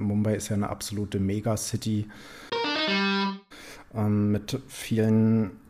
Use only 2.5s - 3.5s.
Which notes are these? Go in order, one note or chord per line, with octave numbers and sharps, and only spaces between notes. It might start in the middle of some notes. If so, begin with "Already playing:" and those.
A#4
D4
D#4
G3